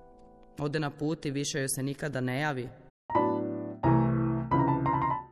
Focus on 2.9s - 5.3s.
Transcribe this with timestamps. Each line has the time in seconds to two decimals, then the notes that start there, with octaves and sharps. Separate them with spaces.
3.10 A#5
3.15 A2 F#3 B3 D4 A5 B5
3.83 C2 C3 E3 A3 G#5 A#5
4.51 C#2 C3 E3 B5
4.59 A#5
4.67 A5 B5
4.86 A#5 C6
4.93 A5 B5
5.02 A#5 C6
5.10 A5 B5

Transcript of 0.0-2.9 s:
Ode na put i više joj se nikada ne javi.